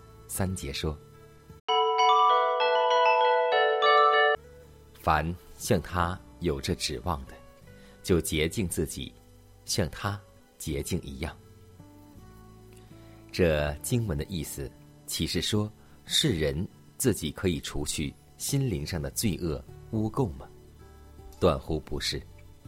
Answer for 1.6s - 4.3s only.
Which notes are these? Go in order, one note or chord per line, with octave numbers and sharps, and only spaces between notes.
A4 F#5 B5
A4 F#5 B5
D6
B5
B4 E5
B4 E5 A5
B5
B4 E5 B5
A5
B4 E5
A4 D5 F#5
A4 D5 F#5 D6
E6
A4 D5 F#5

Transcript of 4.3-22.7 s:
：“凡像他有着指望的，就洁净自己，像他洁净一样。”这经文的意思，岂是说世人自己可以除去心灵上的罪恶污垢吗？断乎不是。